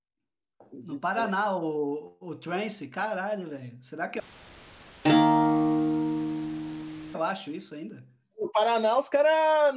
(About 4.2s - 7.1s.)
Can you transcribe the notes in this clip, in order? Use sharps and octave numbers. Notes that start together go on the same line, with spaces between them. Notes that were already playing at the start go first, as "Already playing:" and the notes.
D#3 A#3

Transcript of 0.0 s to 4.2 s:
No Paraná, o, o trance, caralho, velho. Será que